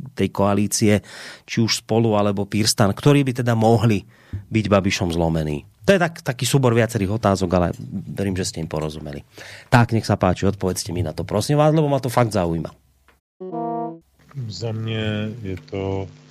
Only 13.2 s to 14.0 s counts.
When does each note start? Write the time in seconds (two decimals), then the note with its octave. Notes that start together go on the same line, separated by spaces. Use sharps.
13.41 F#3
13.52 E3 A#3